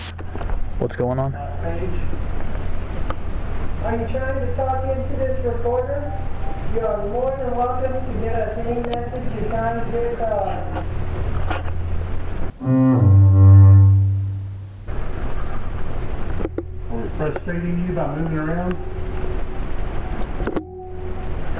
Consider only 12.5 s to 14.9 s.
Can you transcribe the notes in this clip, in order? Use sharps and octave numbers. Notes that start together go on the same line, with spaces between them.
C3
G2
G2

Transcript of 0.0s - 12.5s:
What's going on? Are you trying to talk into this recorder? You are more than welcome to get a any message you're trying to get across.